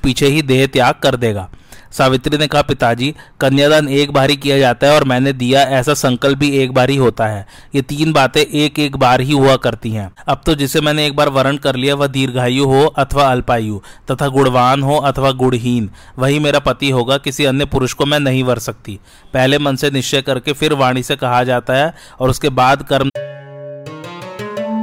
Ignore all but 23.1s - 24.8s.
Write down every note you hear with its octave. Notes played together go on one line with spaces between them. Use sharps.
C#3 D5
D#3
F3
F#3
G#3
A3 D5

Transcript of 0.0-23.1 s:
पीछे ही देह त्याग कर देगा। सावित्री ने कहा, पिताजी, कन्यादान एक बार ही किया जाता है और मैंने दिया ऐसा संकल्प भी एक बार ही होता है। ये तीन बातें एक एक बार ही हुआ करती हैं। अब तो जिसे मैंने एक बार वर्ण कर लिया, वह दीर्घायु हो अथवा अल्पायु, तथा गुणवान हो अथवा गुणहीन, वही मेरा पति होगा, किसी अन्य पुरुष को मैं नहीं वर सकती। पहले मन से निश्चय करके फिर वाणी से कहा जाता है और उसके बाद कर्म